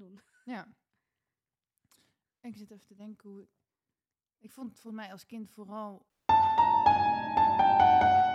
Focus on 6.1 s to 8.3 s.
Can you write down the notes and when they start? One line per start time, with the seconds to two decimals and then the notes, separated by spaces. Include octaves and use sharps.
6.29 A5
6.58 A#5
6.86 G#5
7.37 A5
7.59 G5
7.80 F#5
8.01 F#5